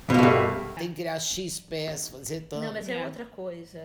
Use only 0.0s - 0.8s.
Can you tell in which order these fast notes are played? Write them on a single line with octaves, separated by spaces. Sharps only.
B2 A#3 A3 G2